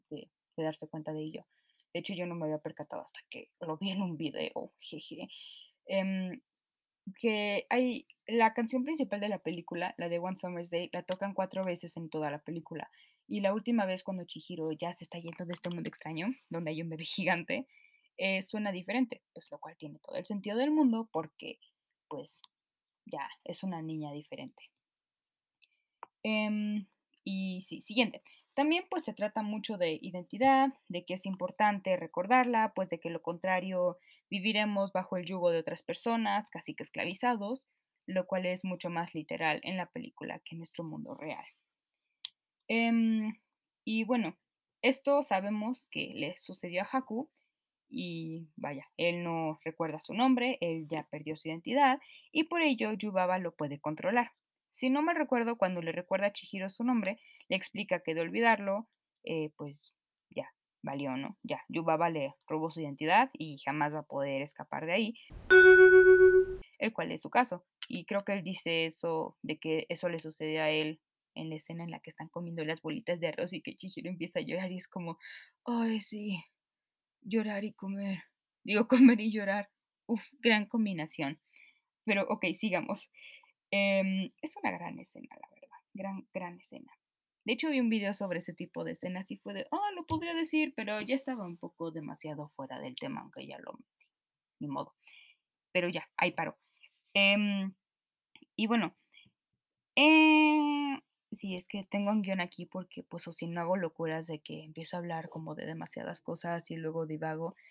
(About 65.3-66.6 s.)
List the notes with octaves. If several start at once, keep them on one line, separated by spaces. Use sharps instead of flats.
F#4